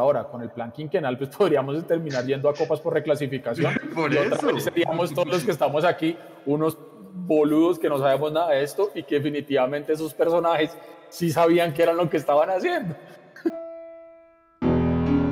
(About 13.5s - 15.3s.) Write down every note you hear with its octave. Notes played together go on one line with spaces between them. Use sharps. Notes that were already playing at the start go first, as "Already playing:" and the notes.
Already playing: E4
E1 E2 B2
C#4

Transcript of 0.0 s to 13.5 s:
Ahora, con el plan quinquenal, pues podríamos terminar yendo a copas por reclasificación. Por Y otra vez seríamos todos los que estamos aquí unos boludos que no sabemos nada de esto y que definitivamente esos personajes sí sabían qué eran lo que estaban haciendo.